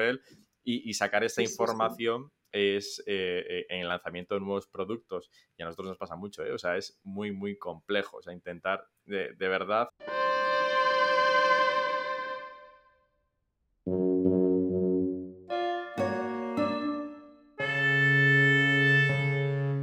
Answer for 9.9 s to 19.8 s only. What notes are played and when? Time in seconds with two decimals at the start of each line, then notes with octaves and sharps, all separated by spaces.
10.06 C5 D5
13.87 F#2
14.25 F#2
14.70 F#2
15.50 F4 D5
15.98 A#3 F#4 C#5
16.57 D4 D5 E6
17.60 C#3 A4
19.09 C#3